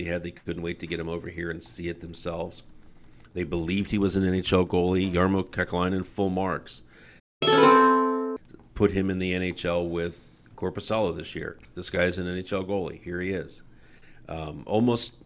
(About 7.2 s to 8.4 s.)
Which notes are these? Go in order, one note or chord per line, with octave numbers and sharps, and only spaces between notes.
E5
A4
C#4
B4
C4